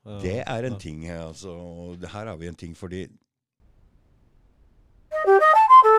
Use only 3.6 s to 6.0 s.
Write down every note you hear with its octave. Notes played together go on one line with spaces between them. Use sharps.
D#5
G4
D#5
A5
C6
A4